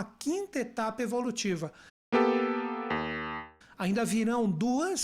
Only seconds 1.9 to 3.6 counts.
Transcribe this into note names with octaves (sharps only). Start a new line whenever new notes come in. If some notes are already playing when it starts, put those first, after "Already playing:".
A#3 B3 G4 A4
D#2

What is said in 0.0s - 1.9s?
quinta etapa evolutiva.